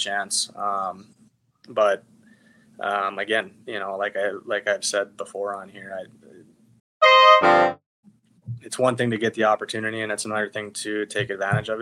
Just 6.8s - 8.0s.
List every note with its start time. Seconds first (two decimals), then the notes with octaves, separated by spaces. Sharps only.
7.03 C5 D#5
7.39 G2 D3 F3 C4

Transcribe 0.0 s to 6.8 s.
chance. Um, but um, again, you know, like I like I've said before on here, I,